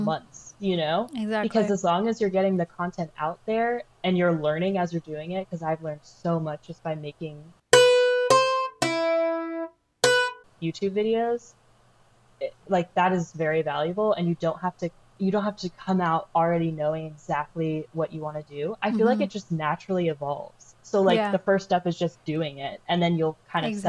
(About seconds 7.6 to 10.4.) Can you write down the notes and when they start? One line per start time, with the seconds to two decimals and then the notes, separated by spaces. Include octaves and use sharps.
7.73 B4
8.30 C5
8.82 E4
10.04 B4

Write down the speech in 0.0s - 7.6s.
months you know? Exactly. Because as long as you're getting the content out there and you're learning as you're doing it, because I've learned so much just by making